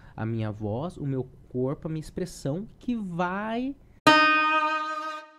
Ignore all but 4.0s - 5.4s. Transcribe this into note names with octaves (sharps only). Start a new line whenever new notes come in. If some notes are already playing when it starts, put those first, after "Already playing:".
D#4